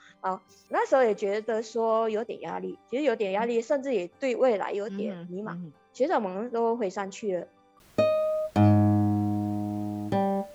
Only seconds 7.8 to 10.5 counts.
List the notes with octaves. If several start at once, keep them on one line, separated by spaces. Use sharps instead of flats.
D#5
G#2
G3